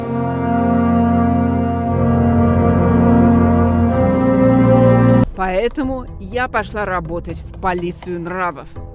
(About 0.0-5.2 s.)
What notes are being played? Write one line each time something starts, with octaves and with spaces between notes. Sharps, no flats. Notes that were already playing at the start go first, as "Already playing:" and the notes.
Already playing: F2 C3 A#3
G1 F2 C3 A#3
A#1 A#2 G3 C4